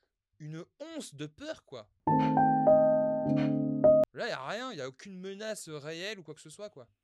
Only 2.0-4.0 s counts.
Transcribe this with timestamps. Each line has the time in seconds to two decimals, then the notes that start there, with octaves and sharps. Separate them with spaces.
2.07 D#3 A3 C4 A5
2.37 G5
2.67 D#5
3.25 D3 A3 C4
3.84 D#5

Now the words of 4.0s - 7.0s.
Là, il a rien, il y a aucune menace réelle ou quoi que ce soit, quoi.